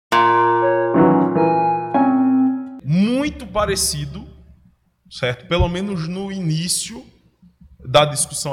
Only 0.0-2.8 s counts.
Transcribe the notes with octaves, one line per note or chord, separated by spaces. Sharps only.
A#2
C#5
D#3 E3 F#3 C#4
E3 A#4 G#5
C4 C#4 G#5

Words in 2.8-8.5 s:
muito parecido, certo? Pelo menos no início da discussão